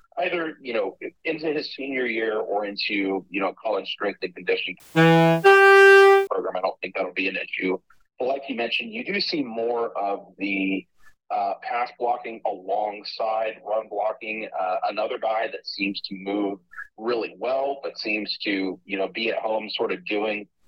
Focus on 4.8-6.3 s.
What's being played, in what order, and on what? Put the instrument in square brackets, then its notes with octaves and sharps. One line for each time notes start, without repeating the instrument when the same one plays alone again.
[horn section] E3
G4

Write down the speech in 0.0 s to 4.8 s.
either you know into his senior year or into you know college strength and conditioning